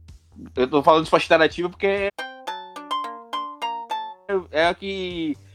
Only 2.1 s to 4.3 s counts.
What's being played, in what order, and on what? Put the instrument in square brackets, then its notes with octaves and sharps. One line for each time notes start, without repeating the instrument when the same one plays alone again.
[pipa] C4 G5
F#3 A5
D4
C6
A#3
D4 C6
A#3 A#5
F#3 A5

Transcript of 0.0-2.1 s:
Eu tô falando de esporte interativo porque